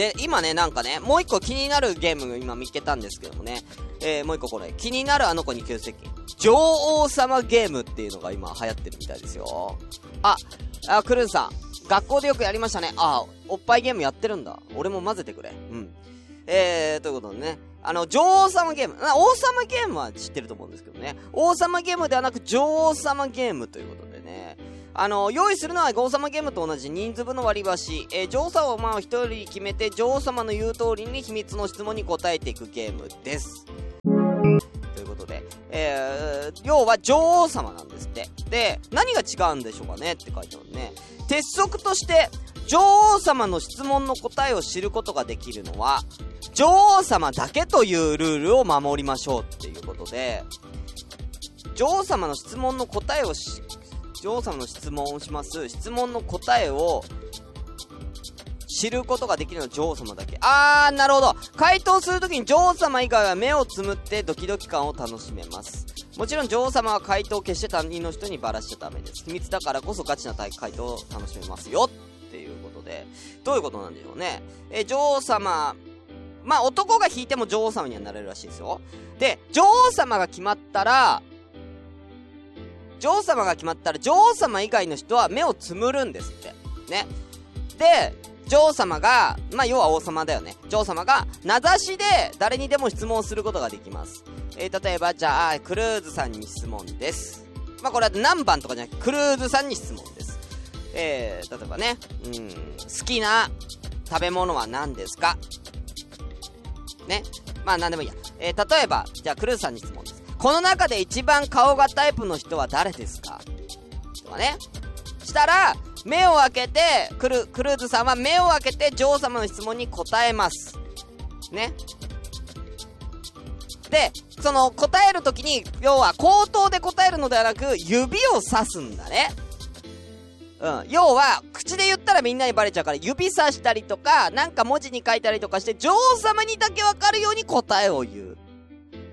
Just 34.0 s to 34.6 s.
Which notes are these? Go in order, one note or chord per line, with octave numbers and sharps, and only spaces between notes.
F3 G#3 C#4 G#4
D#3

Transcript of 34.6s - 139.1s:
ということで、えー、要は女王様なんですって。で、何が違うんでしょうかねって書いてあるね。鉄則として、女王様の質問の答えを知ることができるのは、女王様だけというルールを守りましょうっていうことで、女王様の質問の答えをし、女王様の質問をします。質問の答えを知ることができるのは女王様だけ。あー、なるほど。回答するときに女王様以外は目をつむってドキドキ感を楽しめます。もちろん女王様は回答を決して担任の人にばらしちゃダメです。秘密だからこそガチな回答を楽しめますよ。で。どういうことなんでしょうね。え、女王様、まあ、男が引いても女王様にはなれるらしいですよ。で、女王様が決まったら、女王様が決まったら、女王様以外の人は目をつむるんですって。ね。で、女王様が、まあ、要は王様だよね。女王様が、名指しで誰にでも質問することができます。えー、例えば、じゃあ、クルーズさんに質問です。まあ、これは何番とかじゃなくて、クルーズさんに質問。えー、例えばね、うん、好きな食べ物は何ですか？ね？まあ何でもいいや。えー、例えば、じゃあクルーズさんに質問です。この中で一番顔がタイプの人は誰ですか？とかね。したら、目を開けて、クル、クルーズさんは目を開けて女王様の質問に答えます。ね？で、その答えるときに、要は口頭で答えるのではなく、指をさすんだね。うん。要は、口で言ったらみんなにバレちゃうから、指さしたりとか、なんか文字に書いたりとかして、女王様にだけわかるように答えを言う。っ